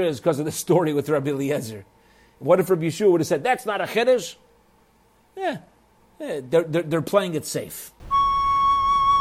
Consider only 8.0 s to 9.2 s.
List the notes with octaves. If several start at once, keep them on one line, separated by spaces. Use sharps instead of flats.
C#6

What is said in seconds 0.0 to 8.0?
is because of the story with Rabbi Eliezer. What if Rabbi Yeshua would have said, that's not a chiddush? Yeah, yeah they're, they're, they're playing it safe.